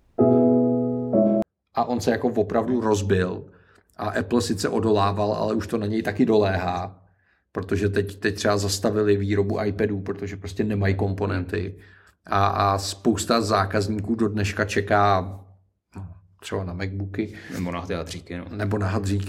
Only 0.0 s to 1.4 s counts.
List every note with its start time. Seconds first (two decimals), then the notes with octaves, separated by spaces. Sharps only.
0.18 B2 B3 E4 G#4 E5
1.13 G#3 E4 C#5 E5